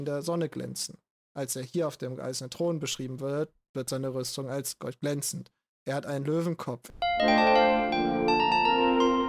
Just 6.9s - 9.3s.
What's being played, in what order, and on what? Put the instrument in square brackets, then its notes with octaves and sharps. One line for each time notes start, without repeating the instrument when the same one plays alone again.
[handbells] F5
[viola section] A3 D4 F4 C5 [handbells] D#5
[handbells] G5
A5
G5
F5
[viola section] D3 F3 A#3 [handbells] G5
[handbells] A5
A#5
A5
[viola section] C4 F4 A#4 [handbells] A#5
[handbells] C6